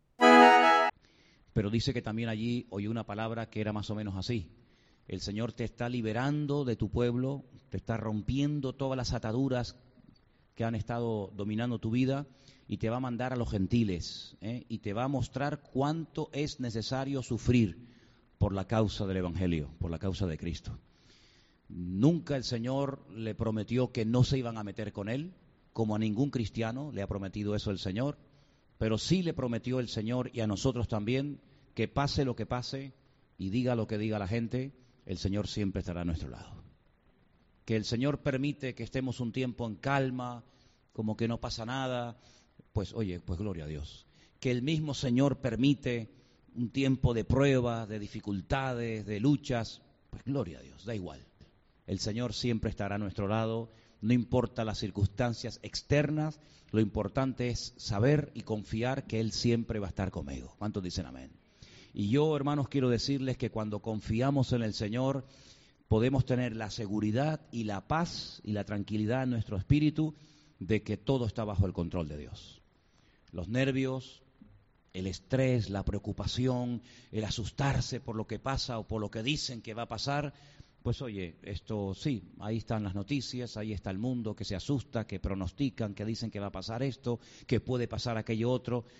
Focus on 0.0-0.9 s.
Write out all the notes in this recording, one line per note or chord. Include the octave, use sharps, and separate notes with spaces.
B3 E4 G#4 G#5 B5
G#5
F#5 A#5
E5 G#5